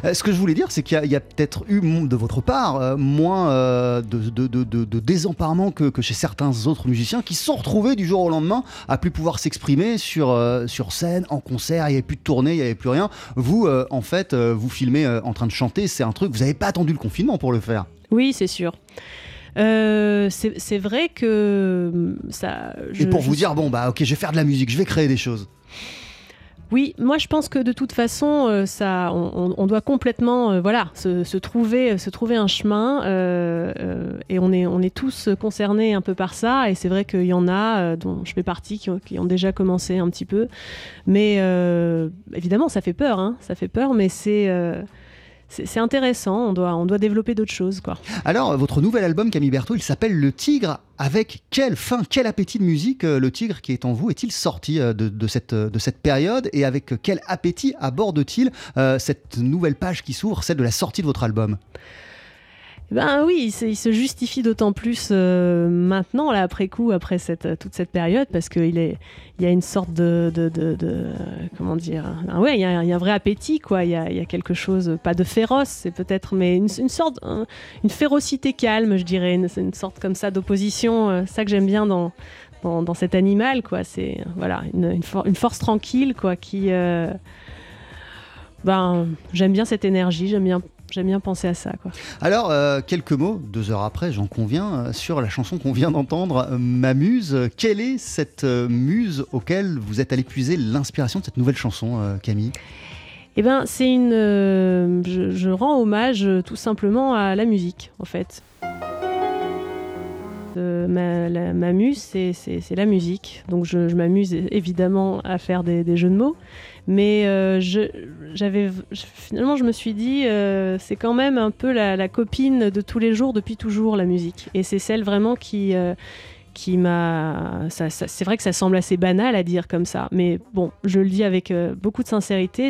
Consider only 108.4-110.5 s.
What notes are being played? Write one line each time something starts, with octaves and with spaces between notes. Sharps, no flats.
F2 F5
D#5
F3
F#4 F#5
D#4 F#5
G#4 G#5
F2 F#4 F#5
D#4
F2
G#3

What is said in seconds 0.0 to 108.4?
Euh, ce que je voulais dire, c'est qu'il y a, peut-être eu de votre part euh, moins de, de, de, de- de désemparement que, que chez certains autres musiciens qui se sont retrouvés du jour au lendemain à plus pouvoir s'exprimer sur, sur scène, en concert, il n'y avait plus de tournée, il n'y avait plus rien. Vous, en fait, vous filmez en train de chanter, c'est un truc, vous n'avez pas attendu le confinement pour le faire. Oui, c'est sûr. Euh, c'est vrai que ça. je- Et pour je vous dire, bon, bah ok, je vais faire de la musique, je vais créer des choses. Oui, moi je pense que de toute façon, euh, ça, on, doit complètement, euh, voilà, se, trouver, se trouver un chemin, euh, euh, et on est, on est tous concernés un peu par ça. Et c'est vrai qu'il y en a, euh, dont je fais partie, qui ont, déjà commencé un petit peu. Mais euh, évidemment, ça fait peur, hein, ça fait peur, mais c'est, euh, c'est intéressant. On doit, on doit développer d'autres choses, quoi. Alors, votre nouvel album, Camille Berthaud, il s'appelle Le Tigre. Avec quelle fin, quel appétit de musique euh, le tigre qui est en vous est-il sorti euh, de, cette, euh, de période et avec quel appétit aborde-t-il cette nouvelle page qui s'ouvre, celle de la sortie de votre album? Ben oui, il se, justifie d'autant plus euh, maintenant, là, après coup, après cette, toute cette période, parce qu'il y a une sorte de, comment dire, ah ouais, il y, a, un vrai appétit, quoi. Il y a, quelque chose, pas de féroce, c'est peut-être, mais une, sorte, un- une férocité calme, je dirais, une, sorte comme ça d'opposition. euh, ça que j'aime bien dans, dans, cet animal, quoi. C'est voilà, une force tranquille, quoi, qui, euh, ben, j'aime bien cette énergie, j'aime bien, j'aime bien penser à ça. Alors, euh, quelques mots, deux heures après, j'en conviens, euh, sur la chanson qu'on vient d'entendre, euh, Ma Muse. Quelle est cette muse auquel vous êtes allé puiser l'inspiration de cette nouvelle chanson, Camille? Eh ben, c'est une. euh, je, rends hommage euh, tout simplement à la musique, en fait.